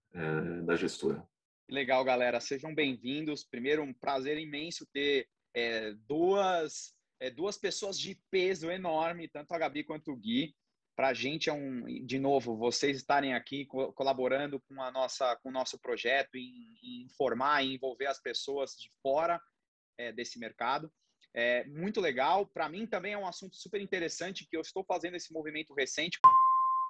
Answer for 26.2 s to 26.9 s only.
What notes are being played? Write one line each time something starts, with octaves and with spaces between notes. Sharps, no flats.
C6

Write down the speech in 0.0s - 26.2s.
é, da gestora. Legal, galera. Sejam bem-vindos. Primeiro, um prazer imenso ter é, duas, é, duas pessoas de peso enorme, tanto a Gabi quanto o Gui. Para a gente é um, de novo, vocês estarem aqui co colaborando com a nossa, com o nosso projeto em, em informar e envolver as pessoas de fora é, desse mercado. É muito legal. Para mim também é um assunto super interessante que eu estou fazendo esse movimento recente,